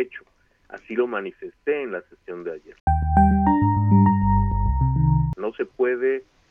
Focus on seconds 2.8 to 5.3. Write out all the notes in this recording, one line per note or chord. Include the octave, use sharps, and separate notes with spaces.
D#2 G5
D#2
G3 G5
G3
D4 A#5
G#2
G#2
G3
G2 A#5
G1
G1
G1
C2
C3
D#3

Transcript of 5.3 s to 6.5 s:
No se puede